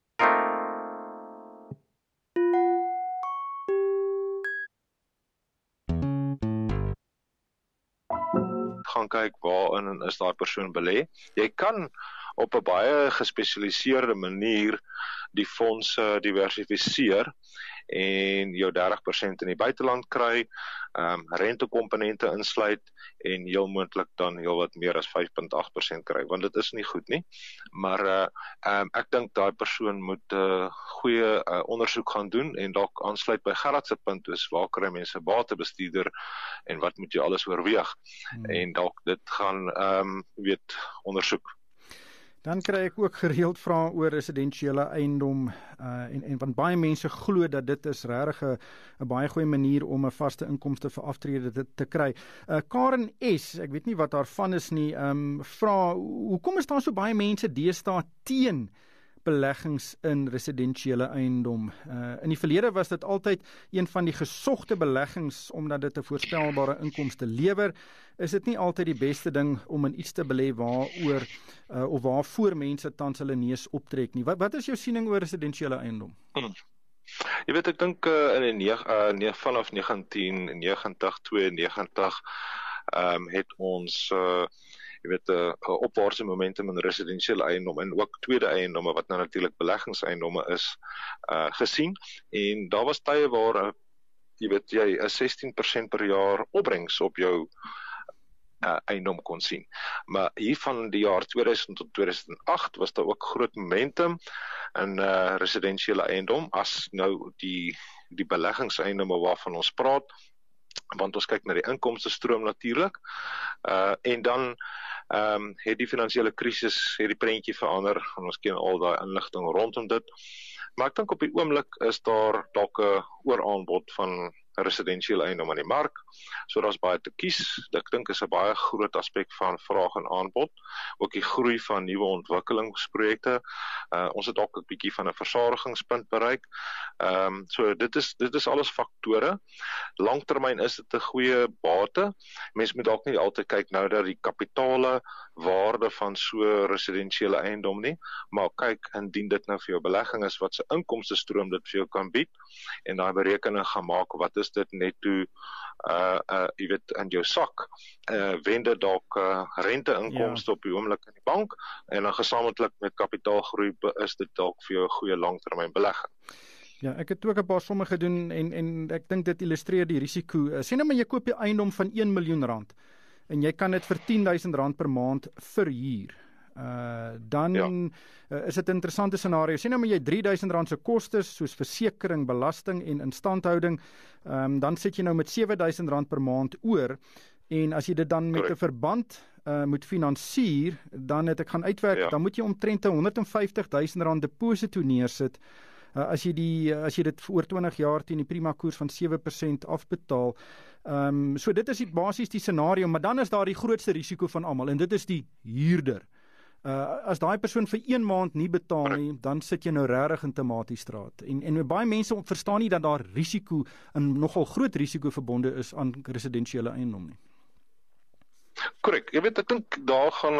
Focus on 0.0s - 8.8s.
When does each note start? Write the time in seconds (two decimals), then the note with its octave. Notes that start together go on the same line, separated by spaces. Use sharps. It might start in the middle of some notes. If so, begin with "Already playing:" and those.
0.19 A3 A#3 C4 D#4 F4 A#4
2.36 F4
2.54 F#5
3.23 C#6
3.68 G4
4.44 G#6
5.89 E2
6.02 C#3
6.42 A2
6.69 G1
8.10 E5 B5 E6
8.33 A#2 F#3 G#3 C5 E6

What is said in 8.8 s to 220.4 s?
gaan kyk waarin is daai persoon belê. Jy kan op 'n baie gespesialiseerde manier die fondse diversifiseer en jou 30% in die buiteland kry, ehm um, rentekomponente insluit en heel moontlik dan heelwat meer as 5.8% kry want dit is nie goed nie. Maar uh ehm um, ek dink daai persoon moet 'n uh, goeie uh, ondersoek gaan doen en dalk aansluit by Gerard se punt is waar kry mense batebestuurder en wat moet jy alles oorweeg hmm. en dalk dit gaan ehm um, weet ondersoek. Dan kry ek ook gereeld vrae oor residensiële eiendom uh en en want baie mense glo dat dit is regtig 'n baie goeie manier om 'n vaste inkomste vir aftrede te, te kry. Uh Karen S, ek weet nie wat daarvan is nie, um vra hoekom is daar so baie mense deesdae teen beleggings in residensiële eiendom. Uh in die verlede was dit altyd een van die gesogte beleggings omdat dit 'n voorspelbare inkomste lewer. Is dit nie altyd die beste ding om in iets te belê waaroor uh of waarvoor mense tans hulle neus optrek nie? Wat wat is jou siening oor residensiële eiendom? Hmm. Jy weet ek dink uh, in die 9 uh, vanaf 1990 92 ehm um, het ons uh jy weet 'n uh, uh, opwaartse momentum in residensiële eiendom en ook tweede eiendomme wat nou natuurlik beleggingseiendomme is uh gesien en daar was tye waar uh, jy weet jy 'n 16% per jaar opbrengs op jou uh, eiendom kon sien. Maar hier van die jaar 2000 tot 2008 was daar ook groot momentum in uh residensiële eiendom as nou die die beleggingseiendomme waarvan ons praat want ons kyk na die inkomste stroom natuurlik. Uh en dan ehm um, het die finansiële krisis het die prentjie verander en ons ken al daai inligting rondom dit. Maar ek dink op die oomblik is daar dalk 'n ooraanbod van residensiële eiendom aan die mark. So daar's baie te kies. Ek dink is 'n baie groot aspek van vraag en aanbod, ook die groei van nuwe ontwikkelingsprojekte. Uh ons het dalk 'n bietjie van 'n versadigingspunt bereik. Ehm um, so dit is dit is alles faktore. Langtermyn is dit 'n goeie bate. Mense moet dalk nie altyd kyk nou dat die kapitale waarde van so residensiële eiendom nie, maar kyk indien dit nou vir jou belegging is wat se inkomste stroom dit vir jou kan bied en daai berekening gaan maak wat is dit net toe uh uh jy weet in jou sak uh wende dalk uh, renteinkomste ja. op die oomblik in die bank en dan gesamentlik met kapitaalgroei is dit dalk vir jou 'n goeie langtermyn belegging. Ja, ek het ook 'n paar somme gedoen en en ek dink dit illustreer die risiko. Uh, sien nou maar jy koop 'n eiendom van 1 miljoen rand en jy kan dit vir 10000 rand per maand verhuur. Uh dan ja. uh, is dit 'n interessante scenario. Sien nou maar jy R3000 se kostes soos versekerings, belasting en instandhouding, ehm um, dan sit jy nou met R7000 per maand oor en as jy dit dan met 'n verband uh moet finansier, dan het ek gaan uitwerk, ja. dan moet jy omtrent 150000 rand deposito neersit. Uh, as jy die as jy dit oor 20 jaar teen die prima koers van 7% afbetaal. Ehm um, so dit is die basies die scenario, maar dan is daar die grootste risiko van almal en dit is die huurder. Uh as daai persoon vir 1 maand nie betaal nie, dan sit jy nou regtig in Tomatiestraat. En en baie mense verstaan nie dat daar risiko en nogal groot risiko verbonde is aan residensiële eiendom nie. Korrek. Jy weet ek dink daar gaan